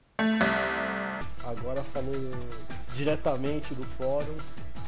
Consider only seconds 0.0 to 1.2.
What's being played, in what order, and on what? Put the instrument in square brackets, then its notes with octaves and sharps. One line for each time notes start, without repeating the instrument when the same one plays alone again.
[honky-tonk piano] A3
C2